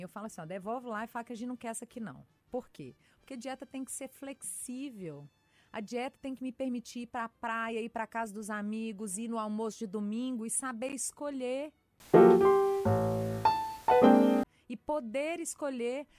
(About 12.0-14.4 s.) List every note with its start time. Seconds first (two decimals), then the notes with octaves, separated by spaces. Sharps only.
12.13 F3 F#3 A#3 F4 G4 A4
12.41 G4 C6
12.85 A1
13.45 A5
13.88 B4 F#5 A5
14.02 G#3 A#3 C4 D4 G5